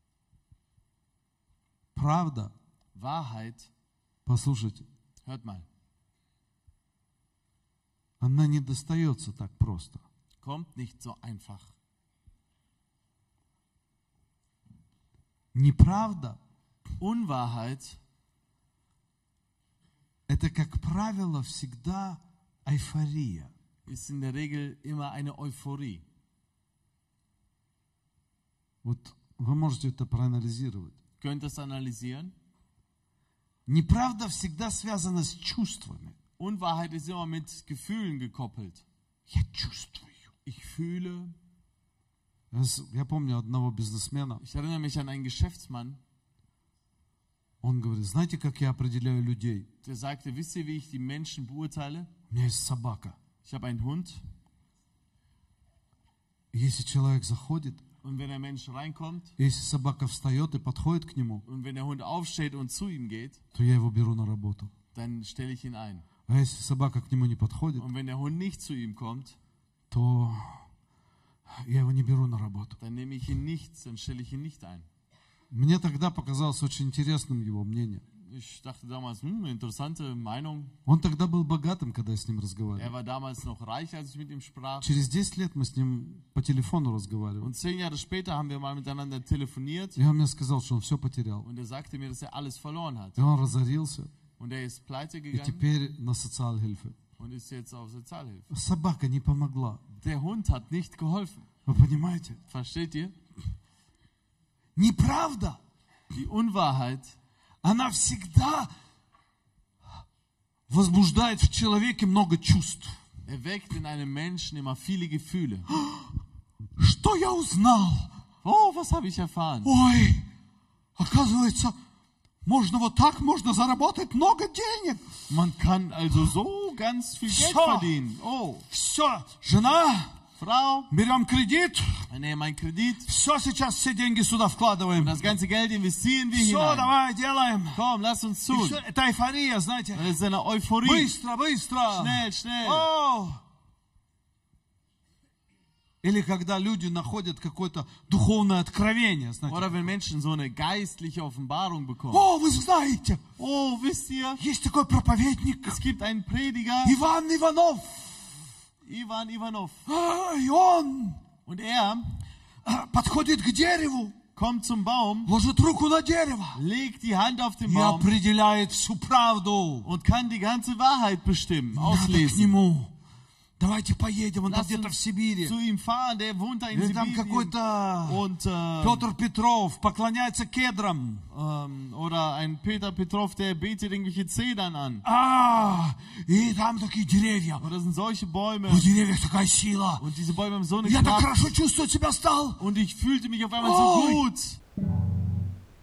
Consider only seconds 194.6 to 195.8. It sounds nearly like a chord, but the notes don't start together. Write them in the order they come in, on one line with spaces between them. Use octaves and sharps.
G3 E3 F#2 A#2